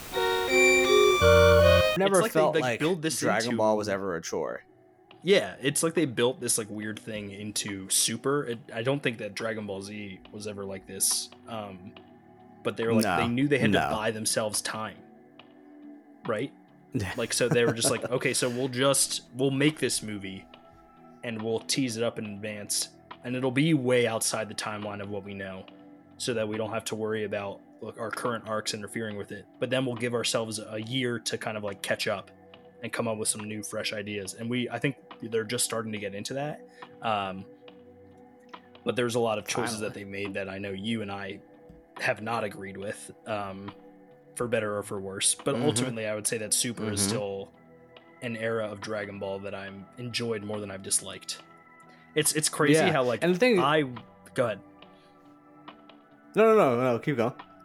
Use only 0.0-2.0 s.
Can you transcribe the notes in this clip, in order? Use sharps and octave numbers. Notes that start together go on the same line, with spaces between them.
F#4 A#4 A#6
C4 F#4 D7
F#4 G#4 D6
F2 A#4 D5 C#6 F#6
C5 D#5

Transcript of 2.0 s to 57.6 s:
never felt like, like, build this Dragon into- Ball was ever a chore. Yeah, it's like they built this like weird thing into Super. It, I don't think that Dragon Ball Z was ever like this. Um, but they were like No, they knew they had no. to buy themselves time, right? like so they were just like okay so we'll just we'll make this movie and we'll tease it up in advance and it'll be way outside the timeline of what we know so that we don't have to worry about like, our current arcs interfering with it but then we'll give ourselves a year to kind of like catch up and come up with some new fresh ideas and we i think they're just starting to get into that um, but there's a lot of choices Finally. that they made that i know you and i have not agreed with um, for better or for worse but Mhm. ultimately i would say that super is Mhm. still an era of dragon ball that i'm enjoyed more than i've disliked it's it's crazy Yeah, how like and the thing- i go ahead No, no, no, no. Keep going.